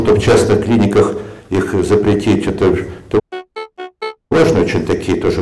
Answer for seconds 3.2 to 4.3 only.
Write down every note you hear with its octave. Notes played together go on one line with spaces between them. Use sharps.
F#4
A4
F#4
A4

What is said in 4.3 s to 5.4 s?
важные очень такие тоже